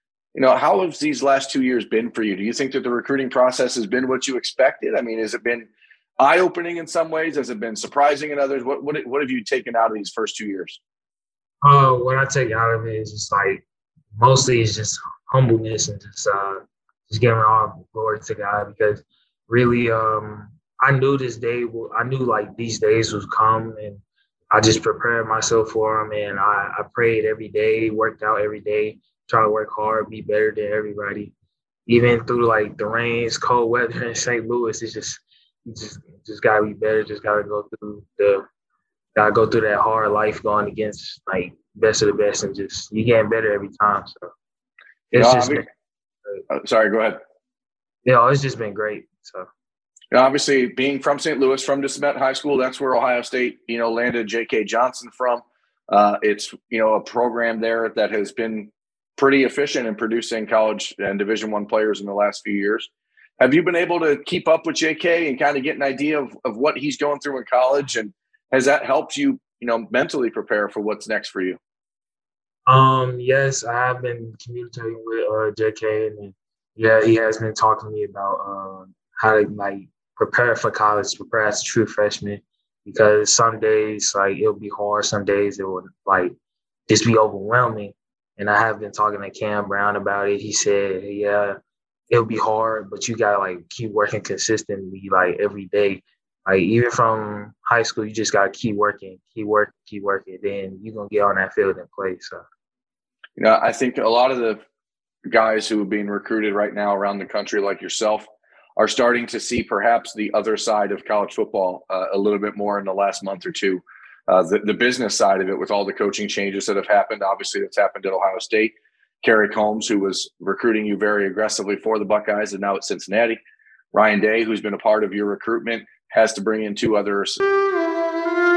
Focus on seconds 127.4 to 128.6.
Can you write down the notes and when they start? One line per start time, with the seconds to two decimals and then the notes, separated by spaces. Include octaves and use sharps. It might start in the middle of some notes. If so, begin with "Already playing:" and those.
Already playing: G4
127.77 E4
128.25 F4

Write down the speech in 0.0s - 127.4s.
you know, how have these last two years been for you? Do you think that the recruiting process has been what you expected? I mean, has it been eye opening in some ways? Has it been surprising in others? What what what have you taken out of these first two years? Uh, what I take out of it is just like mostly it's just humbleness and just uh, just giving all glory to God because really um I knew this day will I knew like these days would come and I just prepared myself for them and I, I prayed every day, worked out every day, try to work hard, be better than everybody. Even through like the rains, cold weather in St. Louis, it's just you just just gotta be better, just gotta go through the gotta go through that hard life going against like best of the best and just you getting better every time. So it's no, just I mean, been, uh, sorry, go ahead. Yeah, it's just been great. So obviously, being from St. Louis, from De Smet High School, that's where Ohio State, you know, landed J.K. Johnson from. Uh, it's you know a program there that has been pretty efficient in producing college and Division One players in the last few years. Have you been able to keep up with J.K. and kind of get an idea of, of what he's going through in college, and has that helped you, you know, mentally prepare for what's next for you? Um, yes, I have been communicating with uh, J.K. and yeah, he has been talking to me about uh, how to like prepare for college, prepare as a true freshman. Because some days like it'll be hard, some days it will like just be overwhelming. And I have been talking to Cam Brown about it. He said, "Yeah, it'll be hard, but you gotta like keep working consistently, like every day. Like even from high school, you just gotta keep working, keep working, keep working. Then you're gonna get on that field and play." So, you know, I think a lot of the guys who are being recruited right now around the country, like yourself, are starting to see perhaps the other side of college football uh, a little bit more in the last month or two. Uh, the, the business side of it, with all the coaching changes that have happened, obviously that's happened at Ohio State. Kerry Coombs, who was recruiting you very aggressively for the Buckeyes, and now at Cincinnati. Ryan Day, who's been a part of your recruitment, has to bring in two other,